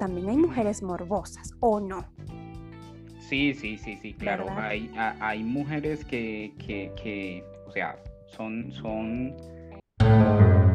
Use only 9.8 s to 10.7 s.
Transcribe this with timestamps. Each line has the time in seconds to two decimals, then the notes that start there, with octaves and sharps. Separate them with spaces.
10.00 A2
10.20 G#2
10.39 F#2